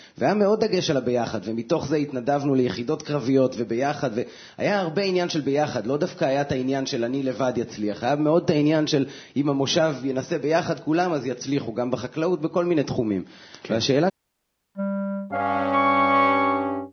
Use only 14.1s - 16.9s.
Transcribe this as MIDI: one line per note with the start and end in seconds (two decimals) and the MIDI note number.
14.78 15.26 55
15.32 16.84 43
15.32 16.84 61
15.32 15.62 77
15.74 16.74 85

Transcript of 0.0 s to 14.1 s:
והיה מאוד דגש על הביחד, ומתוך זה התנדבנו ליחידות קרביות וביחד, והיה הרבה עניין של ביחד, לא דווקא היה את העניין של אני לבד יצליח. היה מאוד את העניין של אם המושב ינסה ביחד כולם, אז יצליחו, גם בחקלאות, בכל מיני תחומים. כן. והשאלה